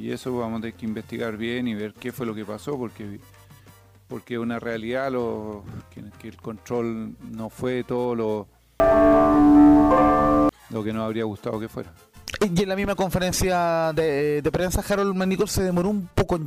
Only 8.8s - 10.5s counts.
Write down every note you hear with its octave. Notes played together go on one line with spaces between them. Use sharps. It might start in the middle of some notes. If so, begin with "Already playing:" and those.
Already playing: D3 G4 D5 E5
A3
D3
D3
D3
A3
C5
D3 D5
A3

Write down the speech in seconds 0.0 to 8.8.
Y eso vamos a tener que investigar bien y ver qué fue lo que pasó, porque porque una realidad lo, que, el control no fue todo lo,